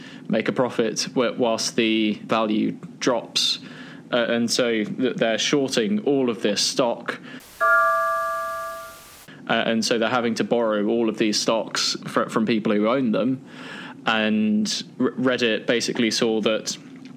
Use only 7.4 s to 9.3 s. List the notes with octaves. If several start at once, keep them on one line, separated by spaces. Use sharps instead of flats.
E5 D6 F6 G#6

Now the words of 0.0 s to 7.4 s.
make a profit whilst the value drops. Uh, and so they're shorting all of this stock.